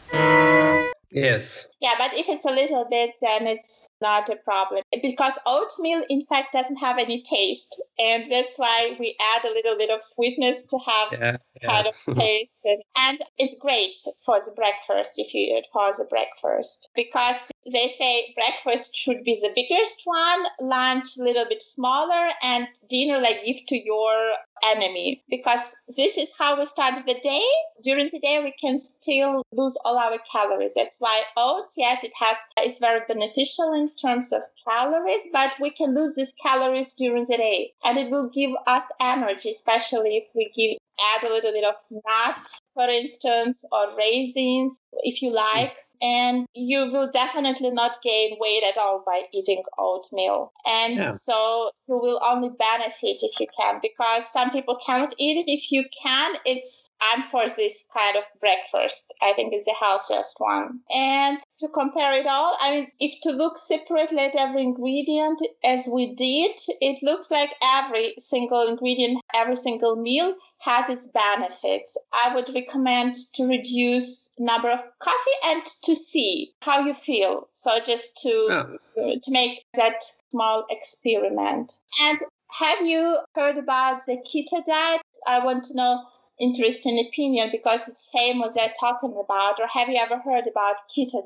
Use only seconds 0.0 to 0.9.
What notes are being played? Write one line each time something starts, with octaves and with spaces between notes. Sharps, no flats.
A2 D#3 E3 D#4 B4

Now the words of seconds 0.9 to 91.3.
Yes. Yeah, but if it's a little bit, then it's not a problem because oatmeal, in fact, doesn't have any taste, and that's why we add a little bit of sweetness to have yeah, yeah. kind of taste. And it's great for the breakfast if you eat for the breakfast because they say breakfast should be the biggest one, lunch a little bit smaller, and dinner like give to your enemy because this is how we start the day. During the day, we can still lose all our calories. That's why oats, yes, it has it's very beneficial in terms of calories, but we can lose these calories during the day, and it will give us energy, especially if we give add a little bit of nuts, for instance, or raisins, if you like and you will definitely not gain weight at all by eating oatmeal. And yeah. so you will only benefit if you can, because some people cannot eat it. If you can, it's I'm for this kind of breakfast. I think it's the healthiest one. And to compare it all, I mean, if to look separately at every ingredient as we did, it looks like every single ingredient, every single meal has its benefits. I would recommend to reduce number of coffee and to see how you feel. So just to yeah. to make that small experiment. And have you heard about the keto diet? I want to know interesting opinion because it's famous they're talking about or have you ever heard about keto